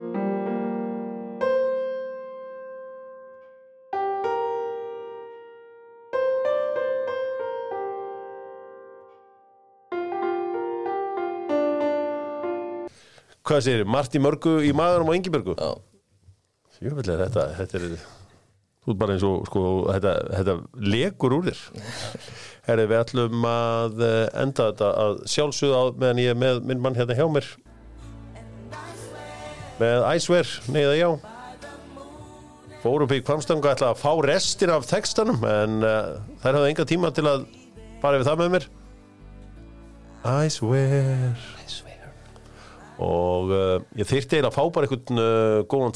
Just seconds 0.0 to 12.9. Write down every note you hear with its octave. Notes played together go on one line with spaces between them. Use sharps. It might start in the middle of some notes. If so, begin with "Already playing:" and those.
Already playing: F3 A#3
G3
A#3
C5
G4
A#4
C5
D5
C5
C5
A#4
G4
F4
G4
F4
A#4
G4
F4
D4
D4
F4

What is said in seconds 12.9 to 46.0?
Hvað segir, margt í mörgu í maðurum og Ingibjörgu? já, Jöfnvel er þetta, þetta er Þú ert bara eins og, sko, þetta, þetta legur úr þér. Herri, við ætlum að eh, enda þetta að sjálfsögða á meðan ég er með minn mann hérna hjá mér með æsver, neyða já. Fór upp í kvamstanga ætla að fá restin af textanum en uh, þær hafði enga tíma til að fara yfir það með mér. I swear. Og uh, ég þyrfti eiginlega að fá bara einhvern uh, góðan